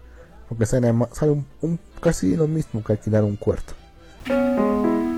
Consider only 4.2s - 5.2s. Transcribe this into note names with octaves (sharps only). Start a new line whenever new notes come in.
C4
B3 C#4
G#3
E4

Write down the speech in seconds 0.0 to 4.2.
Porque sale, sale un, casi lo mismo que alquilar un cuarto.